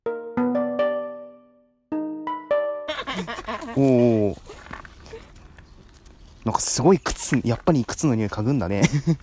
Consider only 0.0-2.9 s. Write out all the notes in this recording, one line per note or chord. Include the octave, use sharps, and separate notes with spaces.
A#4
B3
D5
D5
D#4
B5
D5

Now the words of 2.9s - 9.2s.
おお。なんかすごい靴、やっぱり靴の匂い嗅ぐんだね。